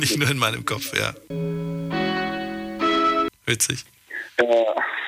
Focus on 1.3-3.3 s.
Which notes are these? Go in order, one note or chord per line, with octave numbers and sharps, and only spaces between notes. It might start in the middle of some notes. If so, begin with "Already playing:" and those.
Already playing: E3 C#4 G#4 C#5
G#3 E4 F#4 C#5
C#4 E4 G#4 E5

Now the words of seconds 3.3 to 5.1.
Witzig. Ja.